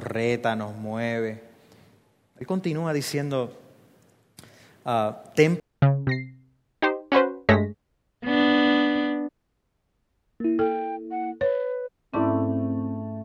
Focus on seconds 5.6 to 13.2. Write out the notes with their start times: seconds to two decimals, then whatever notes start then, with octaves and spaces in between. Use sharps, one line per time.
5.82 C#3
6.07 C3 A#6 C7
6.82 D#4 G4 C5
7.12 C#4 F#4 B4 C5
7.49 G2 G#3 A3 C#5 A#6 B6
8.25 B3 D4
10.40 A#3 E4
10.59 A4 G5
11.11 F#5
11.41 B4 C#5
12.14 G#2 A3 C4 C#4 E4 D5 D6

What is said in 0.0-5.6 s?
reta, nos mueve. Él continúa diciendo, ah, ten